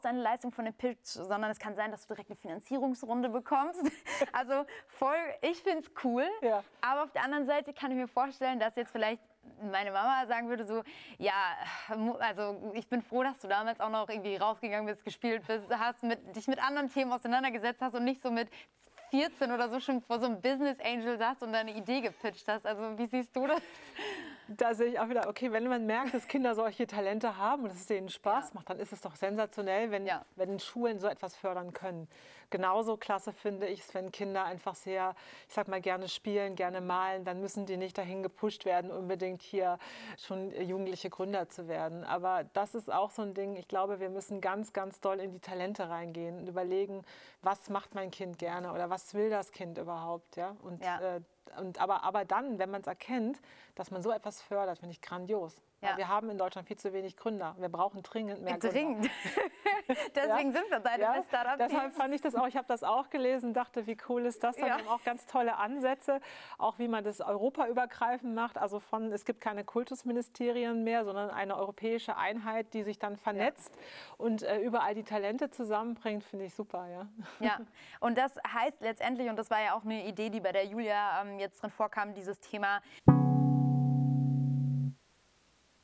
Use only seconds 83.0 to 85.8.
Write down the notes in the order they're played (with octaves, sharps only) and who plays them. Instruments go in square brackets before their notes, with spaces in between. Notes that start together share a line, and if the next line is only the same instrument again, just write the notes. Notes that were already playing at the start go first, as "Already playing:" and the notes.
[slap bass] C#3 F3 B3 C#4